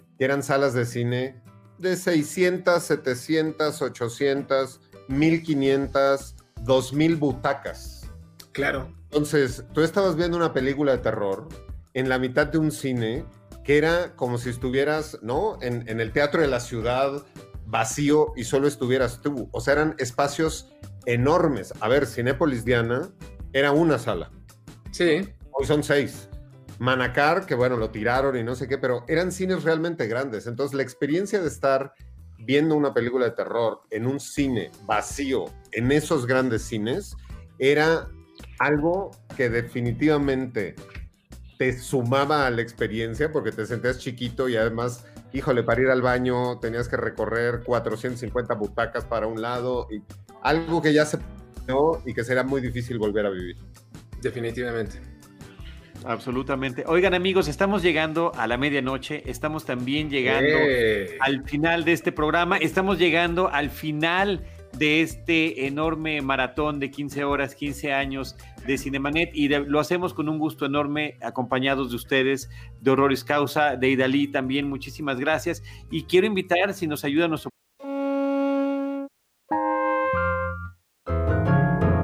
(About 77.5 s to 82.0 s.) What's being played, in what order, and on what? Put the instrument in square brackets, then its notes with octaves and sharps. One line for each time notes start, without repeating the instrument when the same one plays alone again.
[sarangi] C#4
[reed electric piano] D#4 G#5 A#5 [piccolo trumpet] C5
[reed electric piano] F2 D6 F6
[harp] E2 C5 E6
G#2 F4 A#4 F#6
A#1 C#3 F3 C#5 F6 G#6
D#1 F2 A3 G#4 A#4 C#5